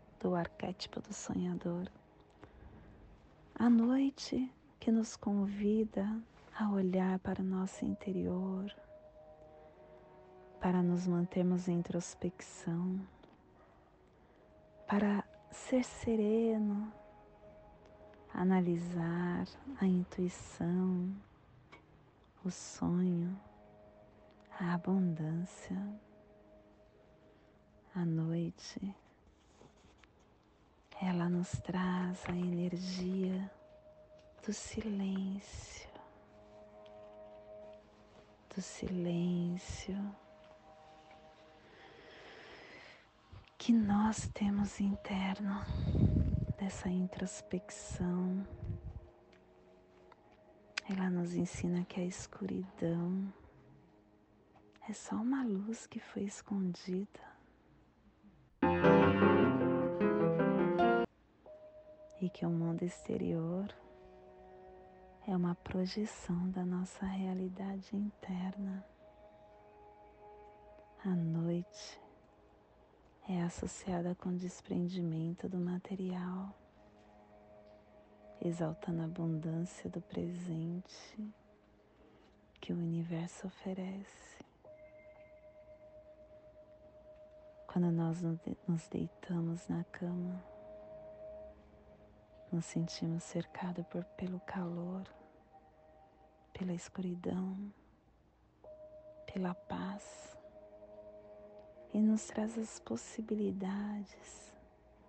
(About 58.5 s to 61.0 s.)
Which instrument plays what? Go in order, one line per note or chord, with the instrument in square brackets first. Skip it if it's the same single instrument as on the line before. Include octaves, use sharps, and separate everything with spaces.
[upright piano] F2
C#3 E3 G3
G2
F3 G#3 C#4 G4
C3
F3 C4
F3
G#3 E4
E3
G3 C4
F3
A#3 F4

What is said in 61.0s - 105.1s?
e que o mundo exterior é uma projeção da nossa realidade interna. A noite é associada com o desprendimento do material, exaltando a abundância do presente que o universo oferece. Quando nós nos deitamos na cama, nos sentimos cercados por, pelo calor, pela escuridão, pela paz e nos traz as possibilidades,